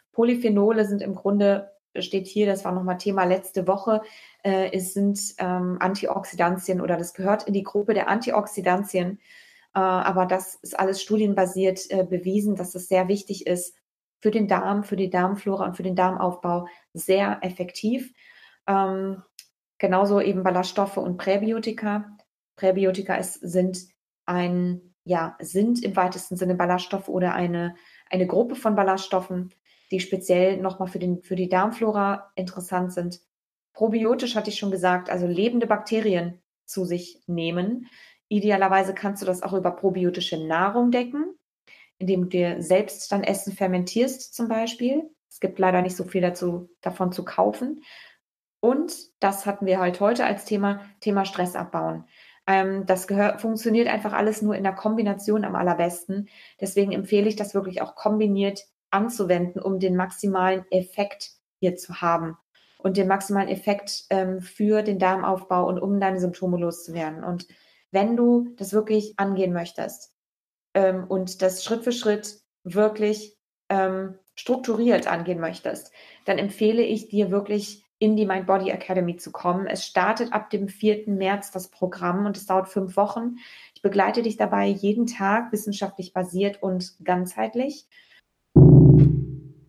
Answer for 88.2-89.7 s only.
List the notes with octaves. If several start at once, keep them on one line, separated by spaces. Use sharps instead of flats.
C#2 C3 D#3 F#3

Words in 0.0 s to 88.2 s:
Polyphenole sind im Grunde, steht hier, das war nochmal Thema letzte Woche, äh, es sind ähm, Antioxidantien oder das gehört in die Gruppe der Antioxidantien aber das ist alles studienbasiert äh, bewiesen, dass es sehr wichtig ist für den Darm, für die Darmflora und für den Darmaufbau sehr effektiv. Ähm, genauso eben Ballaststoffe und Präbiotika. Präbiotika ist, sind ein, ja, sind im weitesten Sinne Ballaststoffe oder eine, eine Gruppe von Ballaststoffen, die speziell nochmal für, den, für die Darmflora interessant sind. Probiotisch hatte ich schon gesagt, also lebende Bakterien zu sich nehmen, Idealerweise kannst du das auch über probiotische Nahrung decken, indem du dir selbst dann Essen fermentierst zum Beispiel. Es gibt leider nicht so viel dazu, davon zu kaufen. Und das hatten wir halt heute als Thema, Thema Stress abbauen. Ähm, das gehört, funktioniert einfach alles nur in der Kombination am allerbesten. Deswegen empfehle ich das wirklich auch kombiniert anzuwenden, um den maximalen Effekt hier zu haben und den maximalen Effekt ähm, für den Darmaufbau und um deine Symptome loszuwerden. Und wenn du das wirklich angehen möchtest ähm, und das Schritt für Schritt wirklich ähm, strukturiert angehen möchtest, dann empfehle ich dir wirklich in die Mind Body Academy zu kommen. Es startet ab dem 4. März das Programm und es dauert fünf Wochen. Ich begleite dich dabei jeden Tag wissenschaftlich basiert und ganzheitlich.